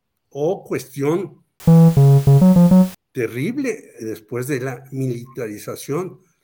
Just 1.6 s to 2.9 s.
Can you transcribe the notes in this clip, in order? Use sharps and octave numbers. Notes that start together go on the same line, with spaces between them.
E3
C#3
C#3
F#3
F3
F#3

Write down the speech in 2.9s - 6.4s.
terrible después de la militarización